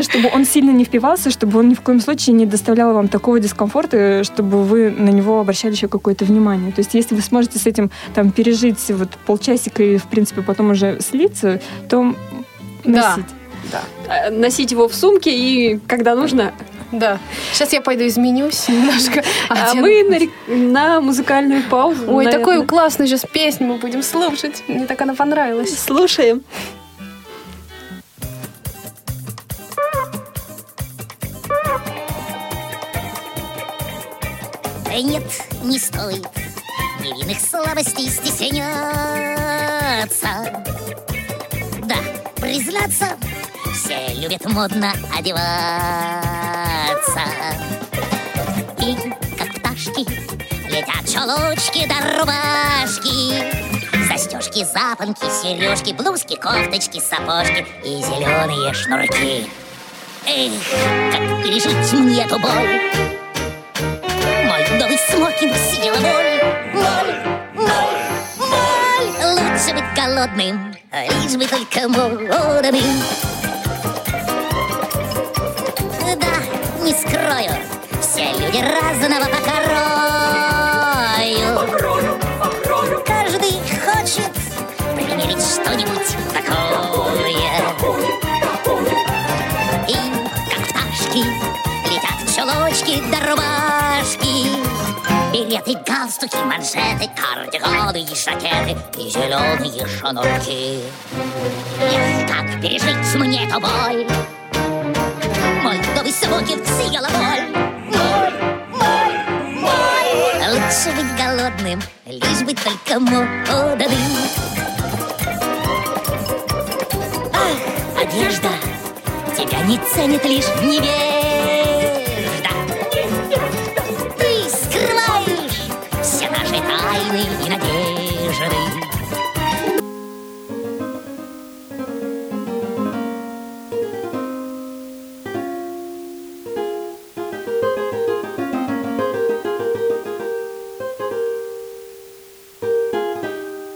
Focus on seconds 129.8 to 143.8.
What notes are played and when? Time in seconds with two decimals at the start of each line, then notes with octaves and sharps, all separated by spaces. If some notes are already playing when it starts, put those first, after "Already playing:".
Already playing: G#3 C4
130.49 A#3 C#4
130.64 A#3 C#4
130.79 C4 D#4
130.94 D#4
131.06 C#4
131.17 C4 D#4
131.71 C#4
131.79 C4
131.87 A#3 C#4
132.01 A#3 C#4
132.31 G#3 C4
132.46 G3 A#3
132.62 G3 A#3
132.77 G#3 C4
132.85 D#4
132.92 A#3 C#4
133.72 A#4
133.82 G#4
133.93 G4
134.03 F4
134.13 C4 D#4
135.26 G4
135.34 C#4 F4
136.46 A#4
136.56 F4 G#4
137.17 F4 G#4
137.32 D#4 G4
137.47 G4 A#4
137.62 G#4 C5
137.77 G#4 C5
137.92 G4 A#4
138.07 F4 G#4
138.23 D#4 G4
138.38 C#4 F4
138.53 C4 D#4
138.68 A#3 C#4
138.83 A#3 C#4
138.99 G#4 C5
139.13 G4 A#4
139.29 D#4 G4
139.44 F4 G#4
139.59 G4 A#4
139.75 G4 A#4
139.90 D#4 G4
140.05 F4 G#4
140.19 G4 A#4
140.80 C5
140.99 G#4 C5
141.11 G4 A#4
142.62 G4 A#4
142.93 F4 G#4
143.15 G#4
143.23 D#4 G4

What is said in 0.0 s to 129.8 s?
чтобы он сильно не впивался, чтобы он ни в коем случае не доставлял вам такого дискомфорта, чтобы вы на него обращали еще какое-то внимание. То есть, если вы сможете с этим там пережить вот полчасика и, в принципе, потом уже слиться, то Да. носить. Э, Носить его в сумке и, когда нужно, Да. Сейчас я пойду изменюсь немножко. А мы на, музыкальную паузу. Ой, такую классную сейчас песню мы будем слушать. Мне так она понравилась. Слушаем. Да нет, не стоит невинных слабостей стесняться. Да, признаться, все любят модно одеваться. И, как пташки, летят чулочки да рубашки. Застежки, запонки, сережки, блузки, кофточки, сапожки и зеленые шнурки. Эх, как пережить мне эту боль? Мой новый смокинг съела моль, моль, моль, моль. Лучше быть голодным, лишь бы только молодым. Не скрою, все люди разного покрою. Каждый хочет примерить что-нибудь такое. И как пташки летят чулочки да рубашки Береты, галстуки, манжеты, кардиганы и жакеты И зеленые шнурки как пережить мне эту боль новый смокинг съела боль. Моль, моль, моль Лучше быть голодным, лишь бы только молодым. Ах, одежда Тебя не ценит лишь невежда. Ты скрываешь все наши тайны и надежды.